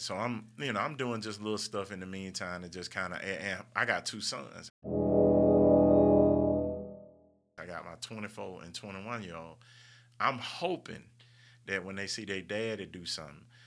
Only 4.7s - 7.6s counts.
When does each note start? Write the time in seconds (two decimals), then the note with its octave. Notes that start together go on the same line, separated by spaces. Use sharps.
4.86 E2 B2 G3 G#3 D4 D#5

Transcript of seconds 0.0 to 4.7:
So I'm, you know, I'm doing just little stuff in the meantime to just kind of. And, I got two sons.